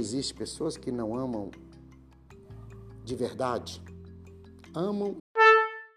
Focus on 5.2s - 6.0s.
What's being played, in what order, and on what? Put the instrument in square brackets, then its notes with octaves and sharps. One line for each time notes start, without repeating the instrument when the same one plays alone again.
[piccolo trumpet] A4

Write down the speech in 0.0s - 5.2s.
existe pessoas que não amam de verdade. Amam